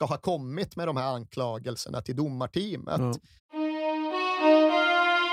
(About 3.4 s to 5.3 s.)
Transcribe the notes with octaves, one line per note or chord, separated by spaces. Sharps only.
D#4
F#4
D#4
F4